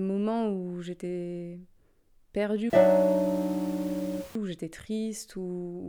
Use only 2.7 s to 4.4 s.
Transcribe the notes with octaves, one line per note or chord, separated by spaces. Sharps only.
F#3 D4 D#4 D5 E5